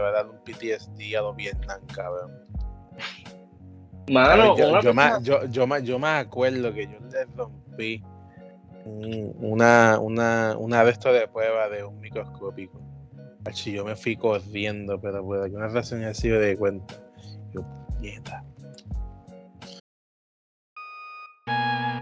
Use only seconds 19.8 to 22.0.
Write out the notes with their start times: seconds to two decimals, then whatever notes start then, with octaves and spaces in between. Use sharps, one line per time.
20.76 D#6
21.47 B2 A#3 G#5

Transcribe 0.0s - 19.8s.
va a dar un PTSD a los Vietnam, cabrón. Mano, yo, yo, me, persona- yo, yo, me, yo me acuerdo que yo le rompí una, una, una de estas de prueba de un microscópico. Acho, yo me fui corriendo, pero por alguna razón así me di cuenta. Yo, puñeta.